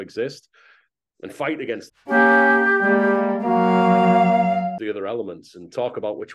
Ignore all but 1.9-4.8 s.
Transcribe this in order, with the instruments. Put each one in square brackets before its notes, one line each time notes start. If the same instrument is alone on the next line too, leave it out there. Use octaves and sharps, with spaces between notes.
[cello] A#3 [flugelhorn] C#4 [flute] G4
[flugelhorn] G3 [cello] G#3 A#3
[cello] F#3 F5 [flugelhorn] A#3 [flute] F#4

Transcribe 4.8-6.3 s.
the other elements and talk about which